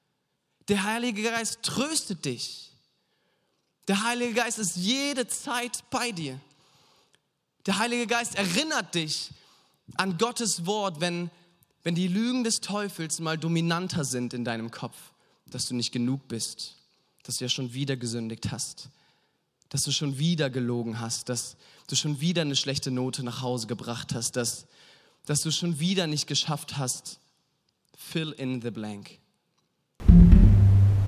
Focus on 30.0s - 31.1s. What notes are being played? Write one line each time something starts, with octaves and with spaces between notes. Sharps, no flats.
F3
D3
G3
G2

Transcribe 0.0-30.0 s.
Der Heilige Geist tröstet dich. Der Heilige Geist ist jede Zeit bei dir. Der Heilige Geist erinnert dich an Gottes Wort, wenn, wenn die Lügen des Teufels mal dominanter sind in deinem Kopf, dass du nicht genug bist, dass du ja schon wieder gesündigt hast dass du schon wieder gelogen hast, dass du schon wieder eine schlechte Note nach Hause gebracht hast, dass, dass du schon wieder nicht geschafft hast. Fill in the blank.